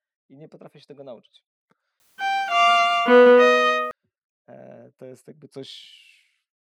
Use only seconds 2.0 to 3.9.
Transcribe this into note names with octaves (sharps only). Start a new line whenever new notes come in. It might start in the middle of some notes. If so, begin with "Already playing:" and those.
G5
F5 D6
B3
D#5